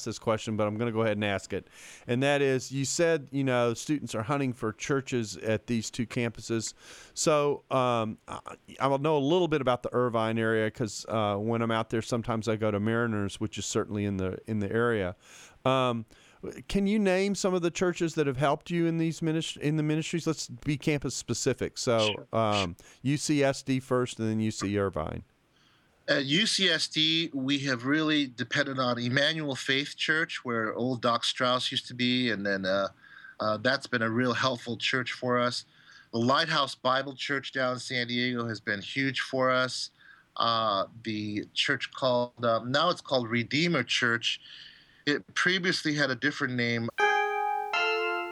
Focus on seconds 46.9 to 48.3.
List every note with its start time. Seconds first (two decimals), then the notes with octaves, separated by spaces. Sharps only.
46.98 G#4 G5
47.73 F4 A4 C6 E6 F6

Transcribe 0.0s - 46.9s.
this question, but I'm going to go ahead and ask it. And that is, you said you know students are hunting for churches at these two campuses. So um, I will know a little bit about the Irvine area because uh, when I'm out there, sometimes I go to Mariners, which is certainly in the in the area. Um, can you name some of the churches that have helped you in these minist- in the ministries? Let's be campus specific. So um, UCSD first, and then UC Irvine. At UCSD, we have really depended on Emmanuel Faith Church, where old Doc Strauss used to be, and then uh, uh, that's been a real helpful church for us. The Lighthouse Bible Church down in San Diego has been huge for us. Uh, the church called um, now it's called Redeemer Church. It previously had a different name.